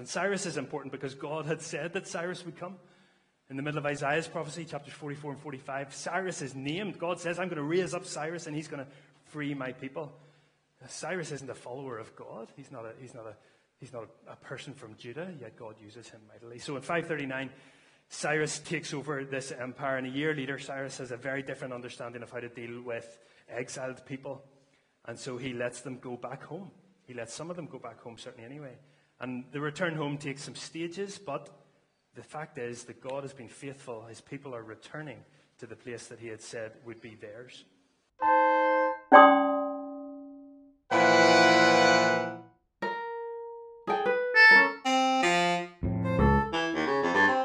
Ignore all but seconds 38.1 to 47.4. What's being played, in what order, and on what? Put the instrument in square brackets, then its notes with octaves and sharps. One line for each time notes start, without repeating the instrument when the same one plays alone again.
[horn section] D#4 C5 [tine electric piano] A5
[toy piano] C#4 D#4 D5 G5 C6 D#6
[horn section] A#2 E3 F3 E4 B4 F#5
[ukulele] A#4
G#4 A4 G5
B4
[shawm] A4
[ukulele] C#4 A#4
[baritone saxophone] C4
F3
[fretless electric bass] F2 A2
[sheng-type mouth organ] C5
[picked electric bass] C#2 [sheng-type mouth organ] A4
[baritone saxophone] E3
D#2
C#3
F2
G2
C4